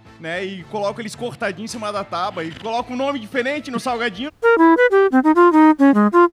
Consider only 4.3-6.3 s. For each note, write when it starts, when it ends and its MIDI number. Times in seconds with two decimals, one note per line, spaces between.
4.43 4.57 70
4.58 4.74 64
4.77 4.86 71
4.91 5.07 67
5.12 5.19 60
5.24 5.31 63
5.36 5.51 65
5.53 5.71 63
5.79 5.93 61
5.94 6.07 56
6.13 6.25 65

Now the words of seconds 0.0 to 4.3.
né? E colocam eles cortadinhos em cima da tábua e colocam um nome diferente no salgadinho,